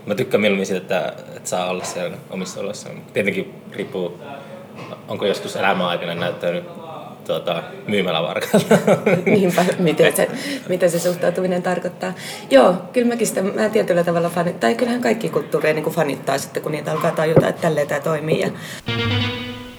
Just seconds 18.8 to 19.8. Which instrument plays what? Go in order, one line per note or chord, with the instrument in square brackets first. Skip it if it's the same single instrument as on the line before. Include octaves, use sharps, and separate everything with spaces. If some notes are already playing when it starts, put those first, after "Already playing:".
[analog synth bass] A#2 [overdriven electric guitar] A#3
[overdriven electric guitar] A#3
[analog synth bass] G#2
[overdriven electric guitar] B3
B3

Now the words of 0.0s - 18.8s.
Mä tykkään mieluummin siitä, että, että saa olla siellä omissa oloissaan. Tietenkin riippuu, onko joskus elämän aikana näyttänyt tuota, myymälävarkalta. Niinpä, miten se, mitä se suhtautuminen tarkoittaa. Joo, kyllä mäkin sitä, mä tietyllä tavalla fanit, tai kyllähän kaikki kulttuureja niin kuin fanittaa sitten, kun niitä alkaa tajuta, että tälleen tämä toimii ja